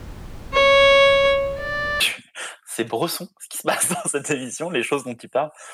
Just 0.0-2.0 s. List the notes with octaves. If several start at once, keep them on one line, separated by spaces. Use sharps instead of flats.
C#5
D5